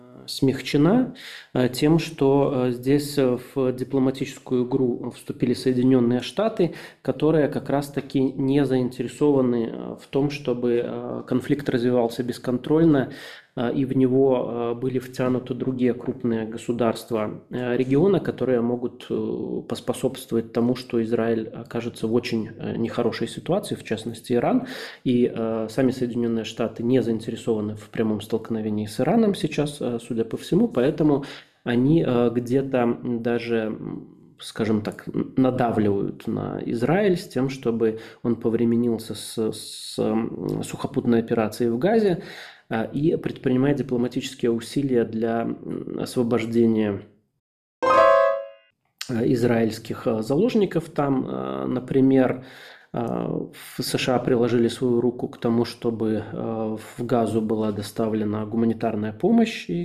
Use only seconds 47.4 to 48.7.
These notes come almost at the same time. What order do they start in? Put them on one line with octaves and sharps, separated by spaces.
C5 C6 D#6 C#5 E5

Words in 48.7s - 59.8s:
а, израильских а, заложников там. Например, в США приложили свою руку к тому, чтобы в Газу была доставлена гуманитарная помощь, и